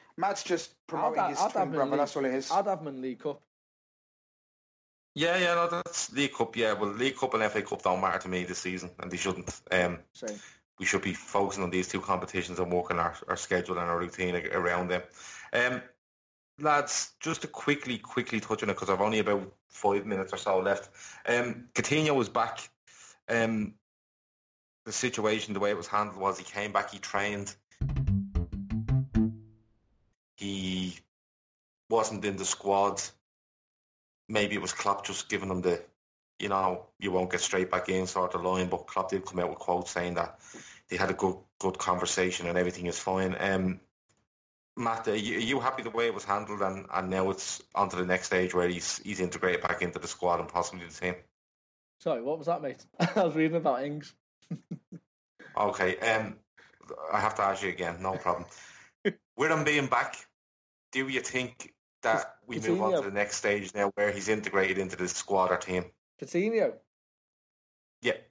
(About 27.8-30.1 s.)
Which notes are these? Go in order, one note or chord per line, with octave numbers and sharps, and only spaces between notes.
C3
D3
C3
G2
F2
G2
A2
C3
A2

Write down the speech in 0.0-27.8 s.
Matt's just promoting I'd- his I'd twin him brother. leave- That's all it is. I'd have him in League Cup. Yeah, yeah, no, that's League Cup. Yeah, well, League Cup and FA Cup don't matter to me this season, and they shouldn't. Um, we should be focusing on these two competitions and working our, our schedule and our routine around them. Um, lads, just to quickly, quickly touch on it because I've only about five minutes or so left. Um, Coutinho was back. Um, the situation, the way it was handled was he came back, he trained,